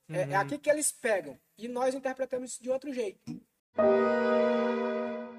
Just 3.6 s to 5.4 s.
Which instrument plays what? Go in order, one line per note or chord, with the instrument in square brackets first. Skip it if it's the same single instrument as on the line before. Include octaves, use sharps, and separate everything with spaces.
[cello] A#3 B4 [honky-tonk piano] G4 D#5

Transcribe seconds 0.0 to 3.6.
É, é aqui que eles pegam. E nós interpretamos isso de outro jeito.